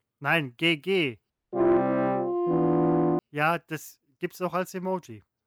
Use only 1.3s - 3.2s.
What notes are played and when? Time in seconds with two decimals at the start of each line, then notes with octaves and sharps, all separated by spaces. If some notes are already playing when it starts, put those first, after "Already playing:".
1.52 C3 G3 C4 E4 F4
1.84 E4
2.15 F4
2.46 E3 B3 D4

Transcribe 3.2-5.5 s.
Ja, das gibt's auch als Emoji.